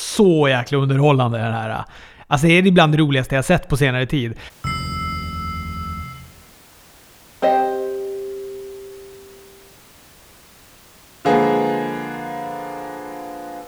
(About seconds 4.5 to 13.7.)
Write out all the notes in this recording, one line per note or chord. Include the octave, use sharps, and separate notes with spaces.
F1 D#2 E6 C7
C4 G4 C5 D#5
D3 F3 G#3 A#3 G#4 B4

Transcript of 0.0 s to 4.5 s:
så jäkla underhållande den här. Alltså det är ibland det roligaste jag sett på senare tid.